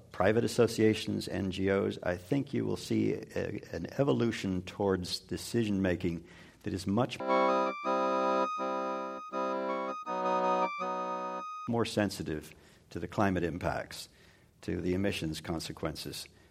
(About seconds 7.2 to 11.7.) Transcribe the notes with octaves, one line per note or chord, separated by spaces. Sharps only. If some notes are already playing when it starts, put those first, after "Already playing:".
Already playing: G3 C4 E4
C#6
D#6
D6
G3 C4 E4 D#6
G3 C4 E4
G3 C4 E4 D#6
C#6
D#6
F#3 B3 D#4 D#6
D#6
D#6
D6
F#3 B3 D#4 D#6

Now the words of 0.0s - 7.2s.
private associations, NGOs. I think you will see a, an evolution towards decision making that is much